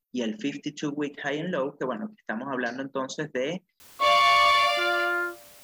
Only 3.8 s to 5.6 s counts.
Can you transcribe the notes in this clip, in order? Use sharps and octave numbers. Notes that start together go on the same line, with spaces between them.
D5 F5 C#6
F4